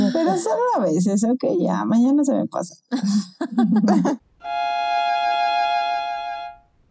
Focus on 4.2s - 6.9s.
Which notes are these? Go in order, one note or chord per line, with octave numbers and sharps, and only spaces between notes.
F5 G#5